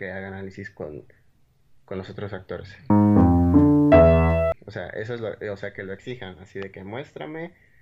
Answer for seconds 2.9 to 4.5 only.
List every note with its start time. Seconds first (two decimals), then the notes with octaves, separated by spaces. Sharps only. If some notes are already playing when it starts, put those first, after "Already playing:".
Already playing: G#2
3.16 F2
3.54 D3
3.92 E2 E5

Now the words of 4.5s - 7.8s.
O sea eso es lo, o sea que lo exijan así de que muéstrame